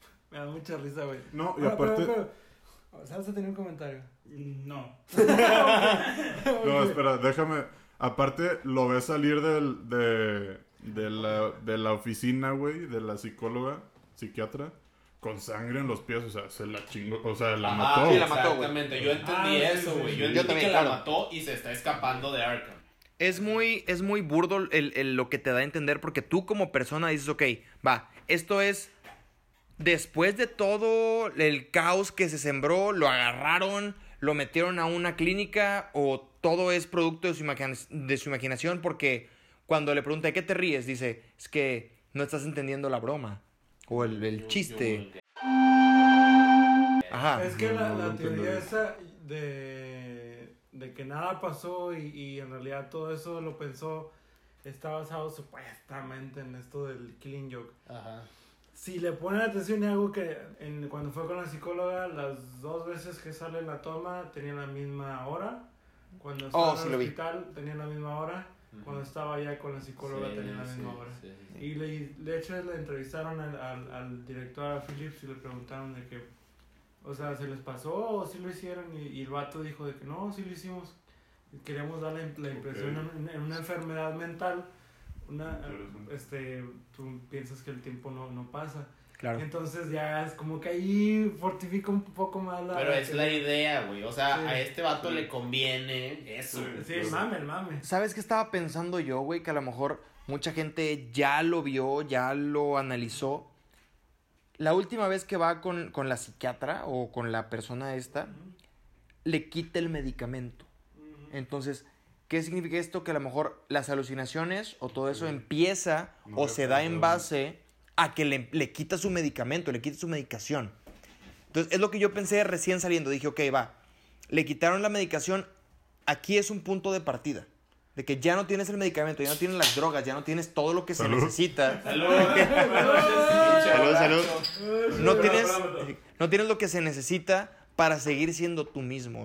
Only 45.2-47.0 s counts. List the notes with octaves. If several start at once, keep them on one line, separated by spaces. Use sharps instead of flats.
C4 G5